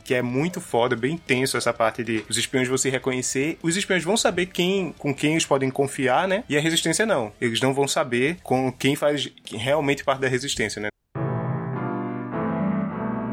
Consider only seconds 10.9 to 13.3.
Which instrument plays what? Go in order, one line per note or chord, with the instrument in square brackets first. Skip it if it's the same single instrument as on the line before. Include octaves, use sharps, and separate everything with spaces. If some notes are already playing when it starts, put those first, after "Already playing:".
[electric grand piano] A1 A2 E3 A3 [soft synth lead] C3
[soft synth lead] B2
C3
[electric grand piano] B2 G3 D4 F4
G1 F2 E3 A3
[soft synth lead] G3
[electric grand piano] C2 B2 A3